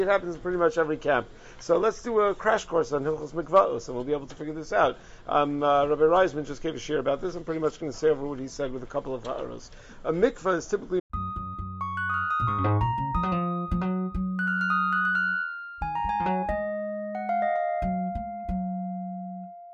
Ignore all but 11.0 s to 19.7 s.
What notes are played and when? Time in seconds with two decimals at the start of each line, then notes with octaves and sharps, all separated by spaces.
11.13 F#2 D#6
11.36 F#2
11.58 F#2
11.81 C#6
11.97 F#6
12.10 D#6
12.14 F6
12.31 D#6
12.40 A#2
12.47 G#2 C#6
12.58 F#2
12.64 G#2
12.81 A#2 A#5
12.98 C#3
13.14 F3 D#6
13.23 F#3
13.32 F3
13.71 F3
13.81 F#3
14.14 F#3
14.39 F#6
14.47 F6
14.61 F6
14.70 D#6
14.93 F#6
15.05 F#6
15.15 F6
15.81 D#3 G#5
15.95 A#5
16.04 G#3
16.09 G#5
16.20 F3
16.26 F#3
16.49 G#3 D#5
17.15 F#5
17.29 F5
17.42 D#5
17.56 F5
17.82 F#3
18.15 G#3
18.49 F#3